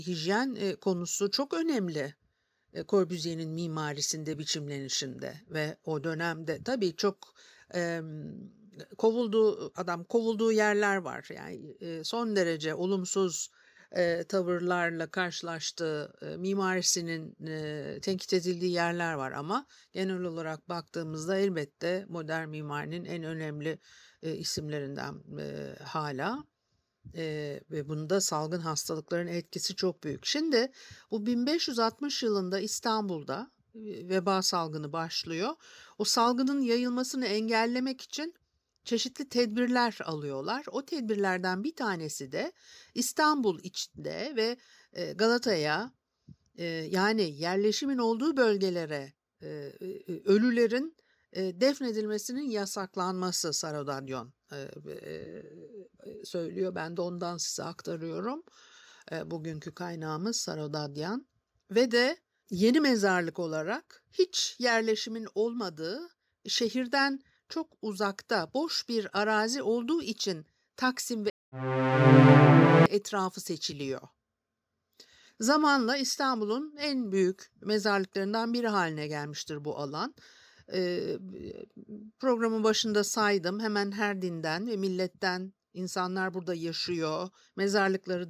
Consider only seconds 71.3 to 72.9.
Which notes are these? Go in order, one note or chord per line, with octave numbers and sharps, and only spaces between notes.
C3
D3
E3